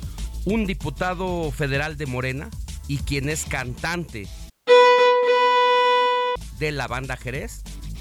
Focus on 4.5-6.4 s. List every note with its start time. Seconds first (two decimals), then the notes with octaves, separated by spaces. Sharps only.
4.68 B4
5.24 B4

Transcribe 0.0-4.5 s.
un diputado federal de Morena y quien es cantante